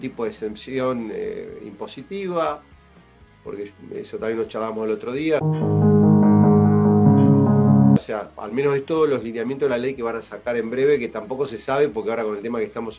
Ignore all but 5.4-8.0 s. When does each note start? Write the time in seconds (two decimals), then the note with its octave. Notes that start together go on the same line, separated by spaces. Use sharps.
5.41 D#3
5.61 G#2
5.82 G#3
6.03 D#3
6.22 G#2
6.43 G#2
6.64 G#3
6.85 G#2
7.05 C#3
7.26 C#3
7.46 G#3
7.67 C#3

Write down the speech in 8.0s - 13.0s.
o sea, al menos es todos los lineamientos de la ley que van a sacar en breve, que tampoco se sabe, porque ahora con el tema que estamos